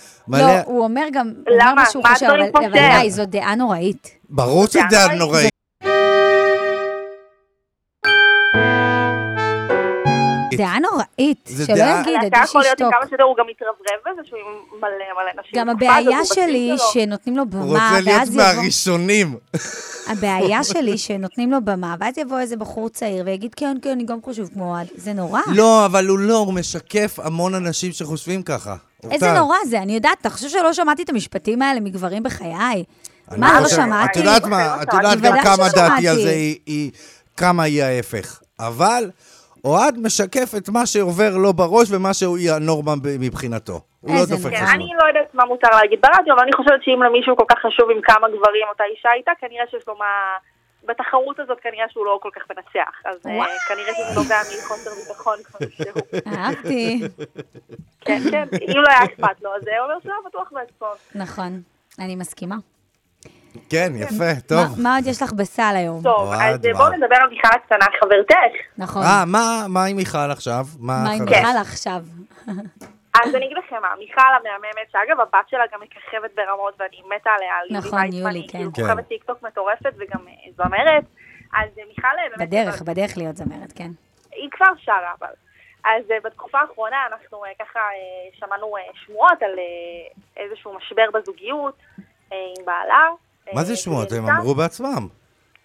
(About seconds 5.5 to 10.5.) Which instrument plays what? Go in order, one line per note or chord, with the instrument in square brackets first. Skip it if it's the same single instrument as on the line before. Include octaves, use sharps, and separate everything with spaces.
[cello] G4 D#5
[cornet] G#4 [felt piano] E6 [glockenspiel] G6 D7 G7
[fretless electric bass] A2 [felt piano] A3 [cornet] B3
[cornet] A4
[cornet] G3 [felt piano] F#4 B4 C#5
[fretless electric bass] C#3 A#3 [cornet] G#5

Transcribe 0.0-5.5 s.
לא, מלא, הוא אומר גם, הוא למה? מה שהוא מה חושב, הדברים אבל? אבל די, זו דעה נוראית. ברור שזו דעה נוראית.